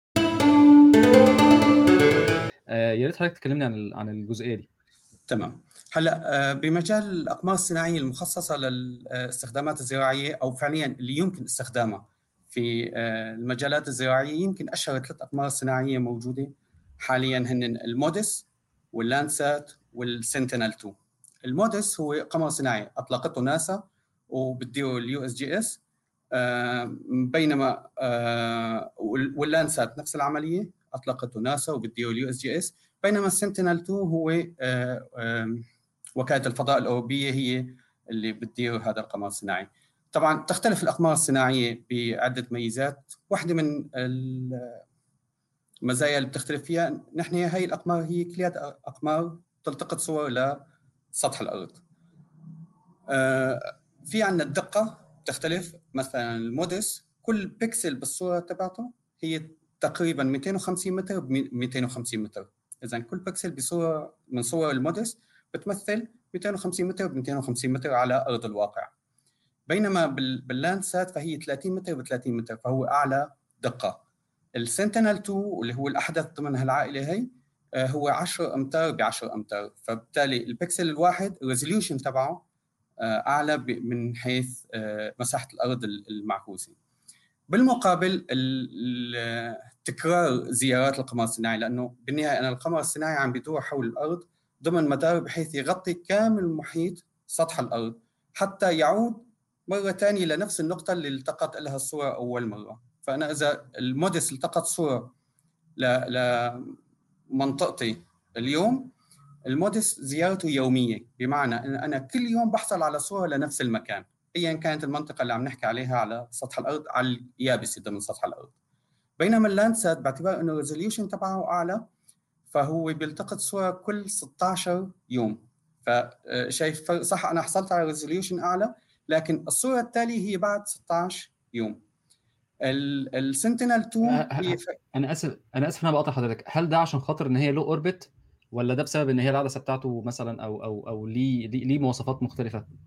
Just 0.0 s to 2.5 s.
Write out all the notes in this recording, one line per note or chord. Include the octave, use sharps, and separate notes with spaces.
E4
D4
A3
B3
C4
D4
D4
E4
D4
F#3
D3
E3
E3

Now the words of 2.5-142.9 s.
آه، يا ريت حضرتك تكلمني عن عن الجزئية دي. تمام. هلأ آه، بمجال الأقمار الصناعية المخصصة للاستخدامات الزراعية أو فعليا اللي يمكن استخدامها في آه، المجالات الزراعية. يمكن أشهر ثلاث أقمار صناعية موجودة حاليا هن المودس واللانسات والسنتينل 2 المودس هو قمر صناعي أطلقته ناسا وبتديره ال USGS بينما آه، وال Landsat نفس العملية أطلقته ناسا وبتديره ال USGS. بينما ال Sentinel 2 هو آه، وكالة الفضاء الأوروبية هي اللي بتدير هذا القمر الصناعي. طبعا تختلف الأقمار الصناعية بعدة ميزات. واحدة من المزايا اللي بتختلف فيها نحن هي الأقمار هي كليات أقمار تلتقط صور لسطح الأرض. آه، في عندنا الدقة تختلف مثلا ال MODIS كل بيكسل بالصورة تبعته هي تقريبا 250 متر ب 250 متر. اذا كل بيكسل بصورة من صور ال MODIS بتمثل 250 متر ب 250 متر على أرض الواقع. بينما بال Landsat فهي 30 متر ب 30 متر فهو أعلى دقة. ال Sentinel 2 اللي هو الأحدث ضمن هالعائله هي آه، هو 10 أمتار ب 10 أمتار. فبالتالي البكسل الواحد ال resolution تبعه آه، أعلى من حيث آه، مساحة الأرض المعكوسة. بالمقابل تكرار زيارات القمر الصناعي لأنه بالنهاية أنا القمر الصناعي عم بيدور حول الأرض ضمن مدار بحيث يغطي كامل المحيط سطح الأرض حتى يعود مرة ثانية لنفس النقطة اللي التقط لها الصورة أول مرة. فأنا إذا الموديس التقط صورة لمنطقتي اليوم الـ MODIS زيارته يومية. بمعنى إن أنا كل يوم بحصل على صورة لنفس المكان. ايا كانت المنطقة اللي عم نحكي عليها على سطح الأرض على اليابسه ضمن سطح الأرض. بينما الـ Landsat باعتبار إنه ال resolution تبعه أعلى فهو بيلتقط صورة كل 16 يوم. فشايف صح؟ أنا حصلت على resolution أعلى لكن الصورة التالية هي بعد 16 يوم. ال Sentinel 2 هي ف... أنا آسف أنا آسف أنا بقطع حضرتك. هل ده عشان خاطر إن هي low orbit ولا ده بسبب إن هي العدسة بتاعته مثلا أو أو أو ليه ليه مواصفات مختلفة؟